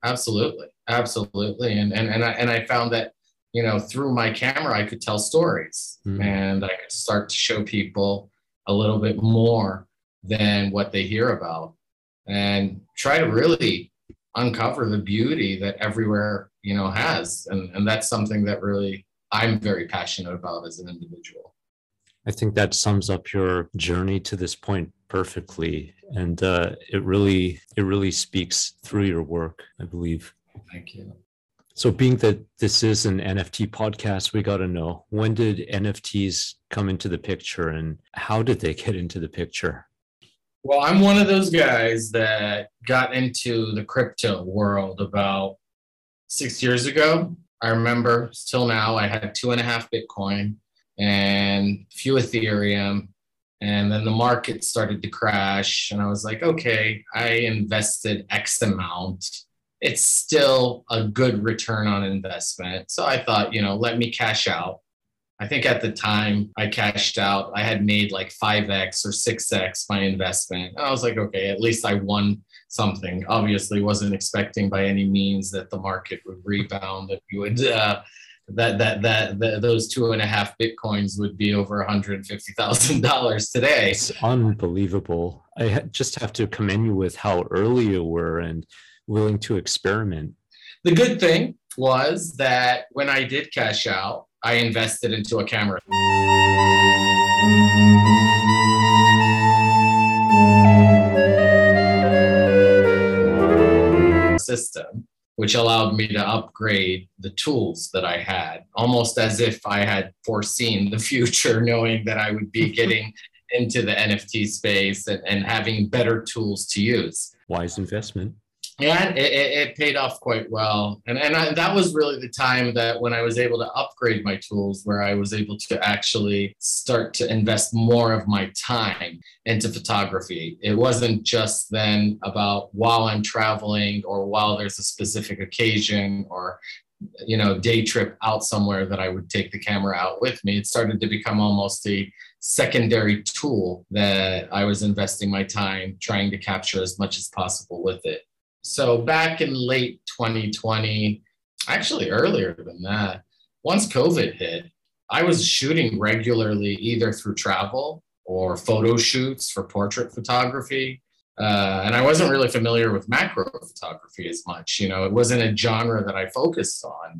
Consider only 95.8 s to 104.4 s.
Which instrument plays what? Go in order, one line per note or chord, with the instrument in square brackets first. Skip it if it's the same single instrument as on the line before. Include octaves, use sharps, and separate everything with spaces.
[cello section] G2 G3 [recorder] A#5
[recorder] A5
A#5
A5
B5
A#5
[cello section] G#2 G#3
G#2 G#3
[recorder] B5
[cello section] A2 A3 [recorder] A#5
[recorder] B5
A#5
A5
[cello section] G#2 G#3 [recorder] A5
[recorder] E5
[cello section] G2 G3
[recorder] C#5
D5
D#5
F5
C5
C#5
B4
A#4
[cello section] E2 E3
[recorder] G4
G#4
A4
[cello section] F2 F3 [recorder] F4
[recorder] E4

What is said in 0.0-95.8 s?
Absolutely. Absolutely. And and and I and I found that, you know, through my camera I could tell stories mm. and I could start to show people a little bit more than what they hear about and try to really uncover the beauty that everywhere you know has. And and that's something that really i'm very passionate about as an individual. I think that sums up your journey to this point perfectly. And uh, it really it really speaks through your work i believe. Thank you So, being that this is an NFT podcast, we got to know when did NFTs come into the picture and how did they get into the picture? Well, I'm one of those guys that got into the crypto world about six years ago. I remember still now, I had two and a half Bitcoin and a few Ethereum. And then the market started to crash. And I was like, okay, I invested X amount. It's still a good return on investment. So I thought, you know, let me cash out. I think at the time I cashed out, I had made like 5x or 6x my investment. And I was like, okay, at least I won something. Obviously, wasn't expecting by any means that the market would rebound, that we would. Uh, that, that that that those two and a half bitcoins would be over one hundred fifty thousand dollars today. It's unbelievable. I just have to commend you with how early you were and willing to experiment. The good thing was that when I did cash out, I invested into a camera